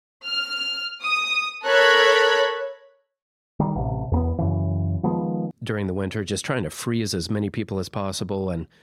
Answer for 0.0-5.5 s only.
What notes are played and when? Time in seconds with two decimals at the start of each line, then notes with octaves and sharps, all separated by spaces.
0.23 F6
1.03 D#6
1.64 A4 A#4 C#5 B5 F#6 G#6
3.60 D#3 G3
3.75 A1 C3
4.12 E2 A#3 B3
4.38 F#2 C#3 E3
5.03 D#3 F3 G#3 B3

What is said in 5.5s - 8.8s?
during the winter, just trying to freeze as many people as possible and